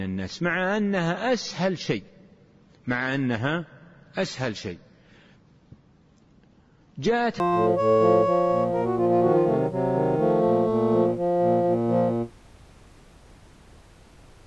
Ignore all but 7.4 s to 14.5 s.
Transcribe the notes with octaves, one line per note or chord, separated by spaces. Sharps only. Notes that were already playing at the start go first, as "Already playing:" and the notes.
Already playing: F3 C5
A2
A2 C#5
F3
F3
A#2
A#2 A#4
F#4
F3 F4
F4
D#3 F#4
F4
C3 A3
F#3
C3 F#3
D#3
F3 A3
A#2
A#2
F3
F3
A#2
A#2
F3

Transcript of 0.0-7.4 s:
الناس مع أنها أسهل شيء مع أنها أسهل شيء. جاءت